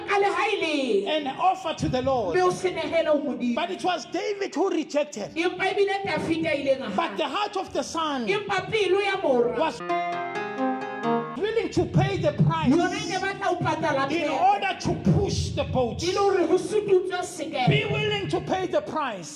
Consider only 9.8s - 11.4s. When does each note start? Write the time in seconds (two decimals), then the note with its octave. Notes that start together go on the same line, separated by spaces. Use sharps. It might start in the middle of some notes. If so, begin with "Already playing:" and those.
Already playing: F3
9.89 F4
10.12 C3
10.35 G#3
10.57 C3 C4
10.81 G#3
11.03 D#3 A#3